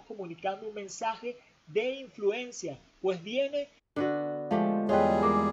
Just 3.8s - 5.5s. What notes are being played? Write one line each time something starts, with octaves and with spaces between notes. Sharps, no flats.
D3 B3 F#4
F3 G#3 A3 G4 F5
E2 G3 F4 G#4 B4 C#5 D#5 G5
G#3 A#3 D6